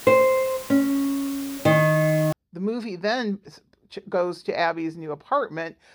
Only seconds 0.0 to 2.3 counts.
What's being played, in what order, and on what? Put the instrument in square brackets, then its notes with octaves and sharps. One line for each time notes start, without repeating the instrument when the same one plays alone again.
[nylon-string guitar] C5
C#4
D#3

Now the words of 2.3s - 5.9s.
The movie then goes to abby's new apartment